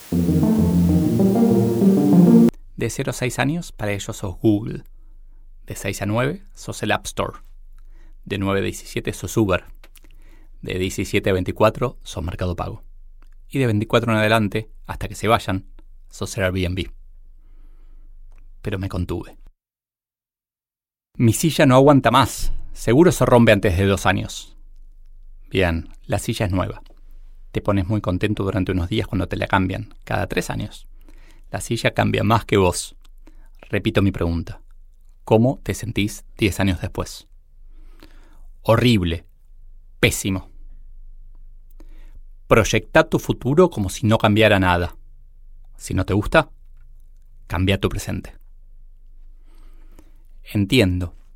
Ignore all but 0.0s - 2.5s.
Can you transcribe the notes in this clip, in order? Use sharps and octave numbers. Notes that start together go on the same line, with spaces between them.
F2
D#3
A3
F2
F2
D#3
A#2
G3
A#3
A#2
A#2
G3
D3
F3
A#3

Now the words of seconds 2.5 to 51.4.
De 0 a 6 años, para ellos sos Google. De 6 a 9, sos el App Store. De 9 a 17, sos Uber. De 17 a 24 sos Mercado Pago. Y de 24 en adelante, hasta que se vayan, sos Airbnb. Pero me contuve. Mi silla no aguanta más. Seguro se rompe antes de dos años. Bien, la silla es nueva. Te pones muy contento durante unos días cuando te la cambian, cada tres años. La silla cambia más que vos. Repito mi pregunta. ¿Cómo te sentís diez años después? Horrible. Pésimo. Proyecta tu futuro como si no cambiara nada. Si no te gusta, cambia tu presente. Entiendo.